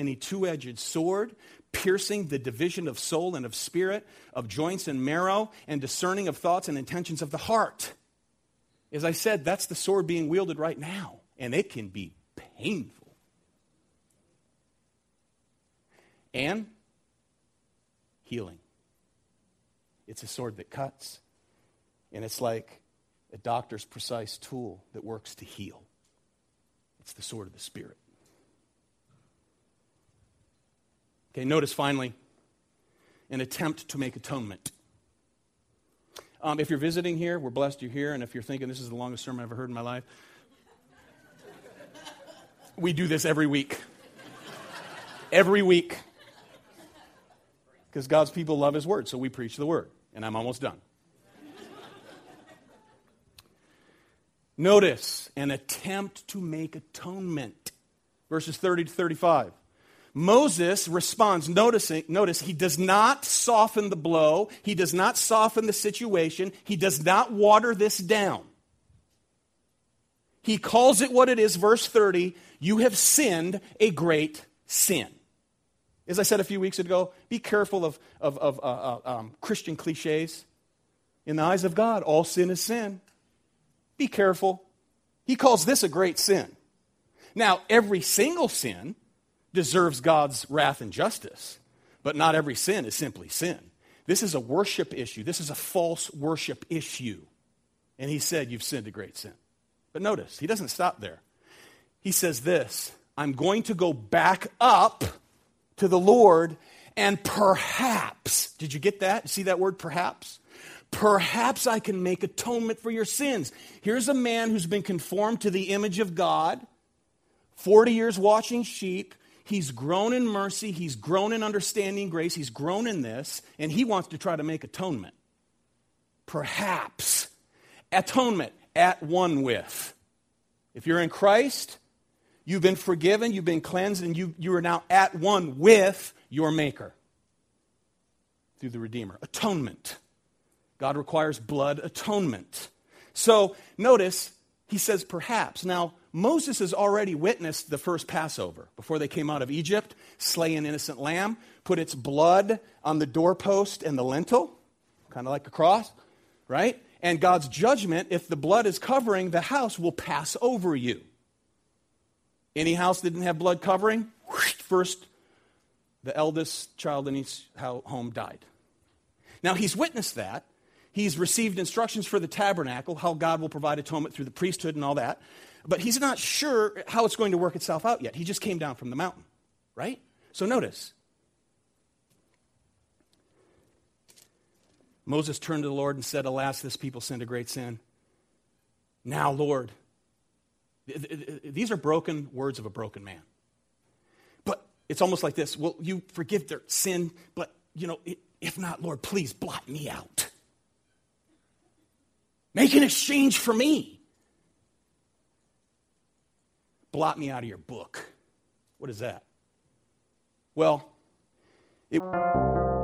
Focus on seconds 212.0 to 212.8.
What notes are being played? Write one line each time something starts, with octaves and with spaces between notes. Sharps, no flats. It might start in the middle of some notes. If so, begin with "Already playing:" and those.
Already playing: F#3
F3 F4
C2
F3